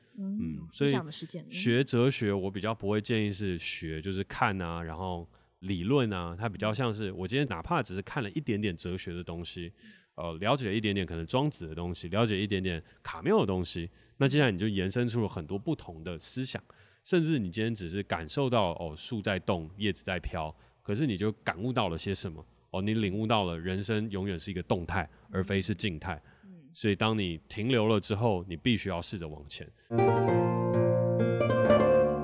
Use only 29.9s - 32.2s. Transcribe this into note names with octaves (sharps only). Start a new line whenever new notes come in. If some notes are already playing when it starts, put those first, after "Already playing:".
Already playing: A#2 A#3
G4
A#4
G4
F3 C5
A#2
A#3
D5
C5
D2 D5
C5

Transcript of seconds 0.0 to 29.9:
嗯，嗯，所以学哲学我比较不会建议是学，就是看啊，然后理论啊，它比较像是我今天哪怕只是看了一点点哲学的东西。呃，了解了一点点可能庄子的东西，了解一点点卡缪的东西，那接下来你就延伸出了很多不同的思想，甚至你今天只是感受到哦，树在动，叶子在飘，可是你就感悟到了些什么？哦，你领悟到了人生永远是一个动态，而非是静态。嗯，所以当你停留了之后，你必须要试着往前。